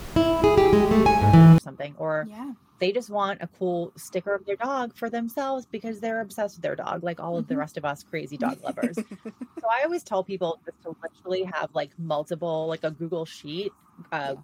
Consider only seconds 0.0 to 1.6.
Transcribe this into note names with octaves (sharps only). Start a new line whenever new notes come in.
E4
G#4
G4
G#3
A3
G#5
G#2
E3